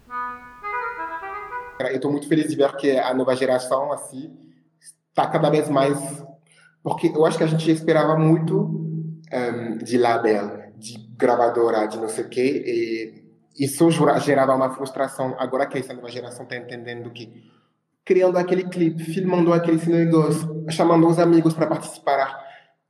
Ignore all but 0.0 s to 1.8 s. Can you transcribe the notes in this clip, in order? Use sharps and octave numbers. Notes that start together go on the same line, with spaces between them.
B3
G#4
B4
A#4
E4
E4
G4
G#4
B4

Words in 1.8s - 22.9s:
Eu estou muito feliz de ver que a nova geração, assim, está cada vez mais. Porque eu acho que a gente esperava muito um, de label, de gravadora, de não sei o quê, e isso gerava uma frustração. Agora que essa nova geração está entendendo que criando aquele clipe, filmando aquele negócio, chamando os amigos para participar